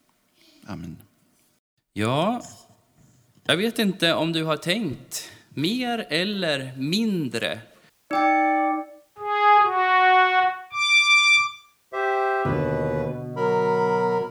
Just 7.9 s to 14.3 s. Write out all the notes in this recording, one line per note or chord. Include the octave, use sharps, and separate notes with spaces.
D#4 D5 G5 C#7
G#4
F#4
D6
G4 C5 E5
D#2 B2 D3 B4
F#3 A#4 B5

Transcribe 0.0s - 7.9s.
Amen. Ja, jag vet inte om du har tänkt mer eller mindre